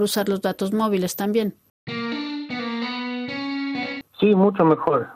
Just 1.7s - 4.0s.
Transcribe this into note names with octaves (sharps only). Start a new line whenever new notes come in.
A#3
D4
B3
A#3
B3
C#4
B3
C#4